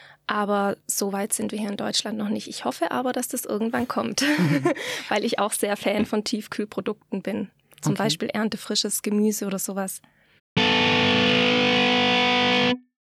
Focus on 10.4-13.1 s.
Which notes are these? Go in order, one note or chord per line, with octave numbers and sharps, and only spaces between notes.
B3 A4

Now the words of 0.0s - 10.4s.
Aber so weit sind wir hier in Deutschland noch nicht. Ich hoffe aber, dass das irgendwann kommt, weil ich auch sehr Fan von Tiefkühlprodukten bin. Zum okay. Beispiel erntefrisches Gemüse oder sowas.